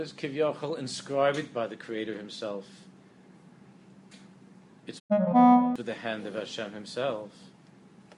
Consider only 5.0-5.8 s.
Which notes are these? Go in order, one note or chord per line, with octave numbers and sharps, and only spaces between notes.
G#3
F#3
F3
B3